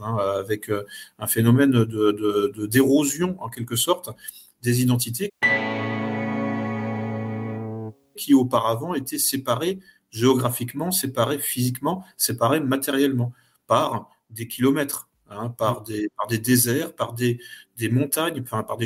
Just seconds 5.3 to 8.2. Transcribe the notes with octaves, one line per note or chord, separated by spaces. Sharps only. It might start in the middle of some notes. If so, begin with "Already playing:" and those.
A2 C#3 B3 C#4 B6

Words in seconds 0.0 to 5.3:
hein, avec euh, un phénomène de, d'érosion en quelque sorte des identités